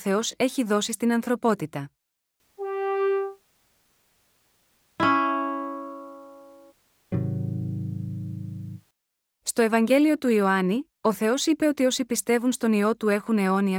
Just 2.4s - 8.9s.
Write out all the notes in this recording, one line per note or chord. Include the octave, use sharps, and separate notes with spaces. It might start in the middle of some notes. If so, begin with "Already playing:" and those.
G4
C#4 E4
G#2 C3 D#3 F#3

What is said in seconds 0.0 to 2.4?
Θεός έχει δώσει στην ανθρωπότητα.